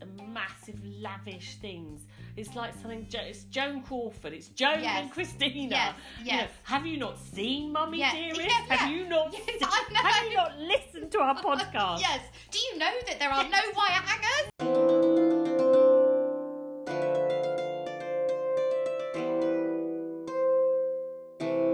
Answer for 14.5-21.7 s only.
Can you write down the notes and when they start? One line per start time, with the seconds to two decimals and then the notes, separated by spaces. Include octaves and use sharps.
14.59 E3 B3 C4
14.75 D4
14.89 E4
15.02 E4
15.17 F4
15.30 D4
15.45 C4
15.59 C4
15.73 D4
16.86 D3 F3 A3 B4
17.02 E5
17.15 E5
17.30 F5
17.43 F5
17.58 F5
17.86 D5
18.00 C5
18.29 C5
18.57 D5
18.71 E5
18.86 E5
18.99 D5
19.14 E3 G3 B3 C5
19.42 B4
20.27 C5
21.40 C3 E3 A3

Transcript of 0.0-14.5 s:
and massive lavish things it's like something Jo- it's joan crawford it's joan Yes. and christina Yes, You yes. know, have you not seen mummy Yeah, dearest yeah, have yeah. you not Yes, seen- have you not listened to our podcast yes. Do you know that there are no wire hangers?